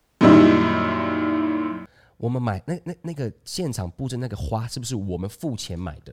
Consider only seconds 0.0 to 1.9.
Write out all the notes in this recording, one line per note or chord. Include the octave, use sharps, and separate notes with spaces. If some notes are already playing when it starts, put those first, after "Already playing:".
F#2 A#2 D#3 G3 D#4 E4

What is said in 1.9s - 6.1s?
我们买那那那个现场布置那个花，是不是我们付钱买的？